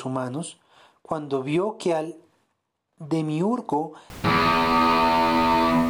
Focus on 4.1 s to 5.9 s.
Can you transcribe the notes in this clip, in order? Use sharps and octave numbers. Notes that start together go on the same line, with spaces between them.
E2 G#2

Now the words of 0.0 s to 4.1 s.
humanos, cuando vio que al demiurgo